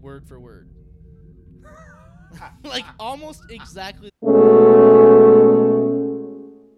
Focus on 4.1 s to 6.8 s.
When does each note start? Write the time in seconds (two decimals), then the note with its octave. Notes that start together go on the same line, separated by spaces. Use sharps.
4.25 B2 G#3 A3 C#4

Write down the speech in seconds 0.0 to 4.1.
word for word. like almost exactly